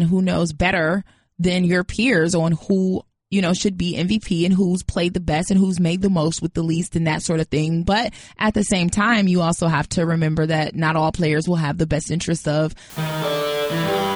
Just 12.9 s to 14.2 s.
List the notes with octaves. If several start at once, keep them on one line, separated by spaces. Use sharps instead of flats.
D#3
A4 D5
E3
G2 G4